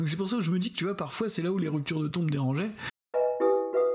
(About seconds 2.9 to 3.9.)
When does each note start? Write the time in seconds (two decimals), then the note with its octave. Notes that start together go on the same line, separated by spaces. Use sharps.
3.14 B4 D#5 E5 G#5 A#5
3.40 E4 G4 B4 G#5 D#6
3.73 F#4 B4 E5 F#5 D#6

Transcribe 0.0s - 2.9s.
Donc c'est pour ça que je me dis que tu vois, parfois c'est là où les ruptures de ton me dérangeaient,